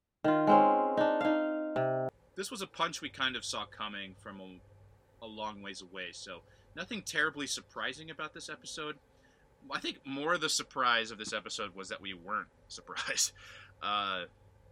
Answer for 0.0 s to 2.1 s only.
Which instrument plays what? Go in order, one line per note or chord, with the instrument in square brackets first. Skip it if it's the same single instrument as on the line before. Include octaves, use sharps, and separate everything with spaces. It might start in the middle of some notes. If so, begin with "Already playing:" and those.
[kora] D#3 F4
G#3 C4 C#4
D4 D#4
D#4 F5
C3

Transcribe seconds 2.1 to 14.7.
this was a punch we kind of saw coming from a, a long ways away. So nothing terribly surprising about this episode. I think more the surprise of this episode was that we weren't surprised, uh,